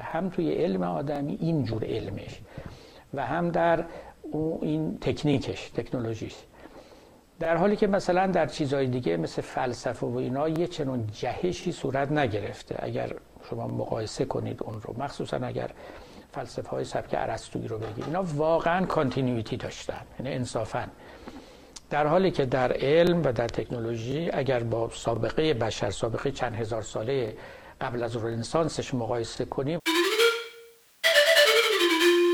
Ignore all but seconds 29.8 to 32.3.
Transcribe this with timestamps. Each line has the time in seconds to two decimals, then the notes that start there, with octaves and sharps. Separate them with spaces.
29.86 E4
29.94 F4
30.03 G4
30.10 A4
30.18 A#4
31.04 E5
31.14 D5
31.25 E5
31.36 D5
31.46 A4
31.55 A#4
31.62 A4
31.71 G4
31.79 F4
31.89 E4
31.99 F4